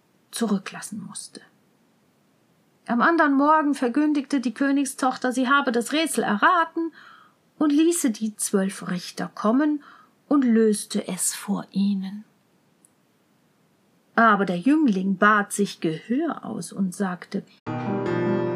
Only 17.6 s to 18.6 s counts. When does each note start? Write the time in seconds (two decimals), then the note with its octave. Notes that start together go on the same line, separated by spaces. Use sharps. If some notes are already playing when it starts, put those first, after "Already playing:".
17.66 B2 D#3
17.86 G3
18.06 B2 F3
18.27 G3